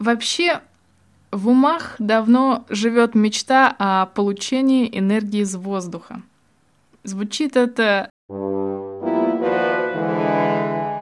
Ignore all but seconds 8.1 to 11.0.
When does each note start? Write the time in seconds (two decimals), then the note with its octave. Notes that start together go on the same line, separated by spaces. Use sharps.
8.30 G2
9.02 F3 G3 A#3 B3 E4 F4
9.41 D#2 F3 F#4 B4 C5 D5
9.95 D3 E3 G#3